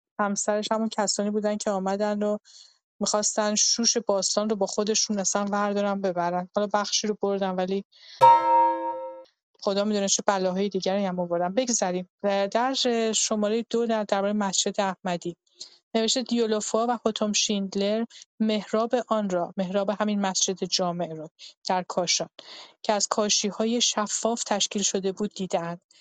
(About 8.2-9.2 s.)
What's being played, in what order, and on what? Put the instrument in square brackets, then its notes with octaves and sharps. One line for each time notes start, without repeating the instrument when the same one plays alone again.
[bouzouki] E4 C5 A#5